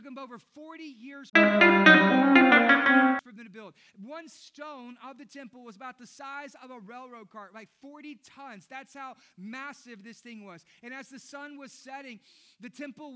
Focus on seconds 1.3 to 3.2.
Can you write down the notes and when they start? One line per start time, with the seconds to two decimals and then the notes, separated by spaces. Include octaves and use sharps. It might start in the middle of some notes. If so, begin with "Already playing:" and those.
1.35 G#3 E4
1.49 G#3
1.60 G3 F4
1.85 F#3 D#4
1.98 G3
2.11 C4
2.23 C#4
2.36 C4 F4
2.52 A#3 D4
2.69 C#4
2.86 C4 C#4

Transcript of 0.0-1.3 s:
them over 40 years